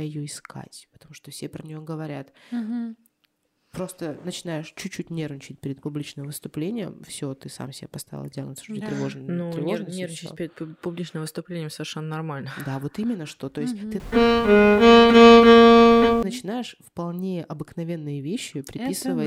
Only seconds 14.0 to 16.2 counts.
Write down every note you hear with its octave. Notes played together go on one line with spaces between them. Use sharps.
A#3
G#3
A#3
A#3
A#3